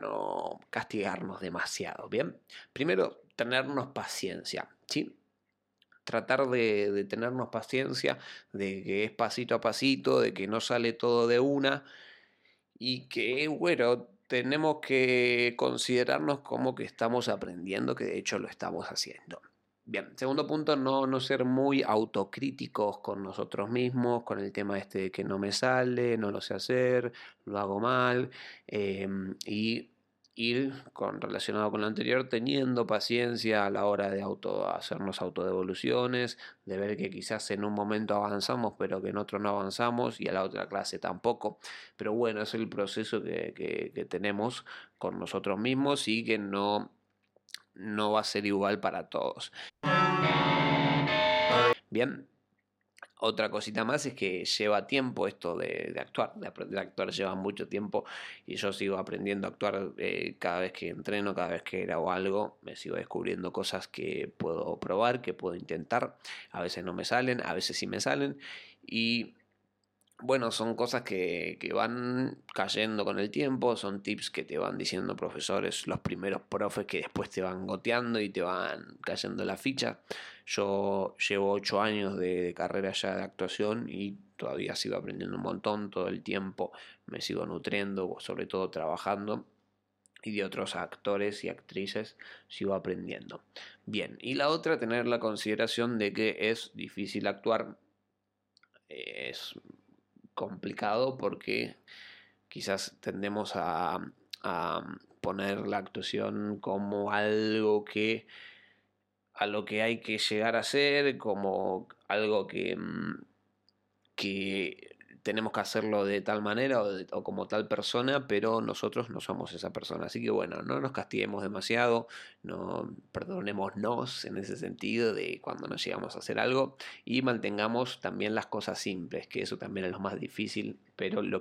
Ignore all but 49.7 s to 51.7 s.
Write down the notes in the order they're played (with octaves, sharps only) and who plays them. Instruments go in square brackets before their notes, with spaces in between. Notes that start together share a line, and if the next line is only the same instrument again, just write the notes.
[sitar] D3 F3 F#3
[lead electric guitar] D#2 C#3
A4 D#5
[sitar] A#2 A3 B3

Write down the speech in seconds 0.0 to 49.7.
no castigarnos demasiado. Bien, primero, tenernos paciencia, ¿sí? Tratar de, de tenernos paciencia, de que es pasito a pasito, de que no sale todo de una y que, bueno, tenemos que considerarnos como que estamos aprendiendo, que de hecho lo estamos haciendo. Bien, segundo punto, no, no ser muy autocríticos con nosotros mismos, con el tema este de que no me sale, no lo sé hacer, lo hago mal, em, y ir con, relacionado con lo anterior, teniendo paciencia a la hora de auto, hacernos autodevoluciones, de ver que quizás en un momento avanzamos, pero que en otro no avanzamos, y a la otra clase tampoco. Pero bueno, es el proceso que, que tenemos con nosotros mismos y que no no va a ser igual para todos.